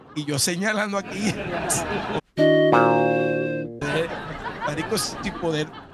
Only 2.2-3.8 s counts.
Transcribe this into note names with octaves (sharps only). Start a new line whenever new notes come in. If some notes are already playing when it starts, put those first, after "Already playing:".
D#3 D4 E4 F#4 D#5
A#2 C5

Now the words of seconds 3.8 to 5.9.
marico, sin poder